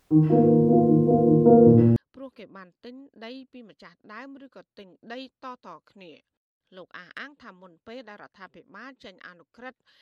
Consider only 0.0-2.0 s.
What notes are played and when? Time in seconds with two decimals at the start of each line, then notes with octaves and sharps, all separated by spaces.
0.11 D#3
0.30 A#3 F4
0.50 D#3
0.68 A#3 F4
0.88 D#3
1.07 A#3 F4
1.27 D#3
1.45 A#3 F4
1.66 A#2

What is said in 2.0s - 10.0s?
ព្រោះគេបានទិញដីពីម្ចាស់ដើមឬក៏ទិញដីតតគ្នាលោកអះអាងថាមុនពេលដែលរដ្ឋាភិបាលចេញអនុក្រឹត្យ